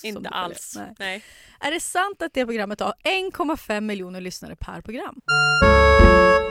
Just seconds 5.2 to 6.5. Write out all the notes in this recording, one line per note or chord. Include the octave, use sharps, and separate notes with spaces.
D3 F6
C#2 G2 A4 C#5
F#3 F4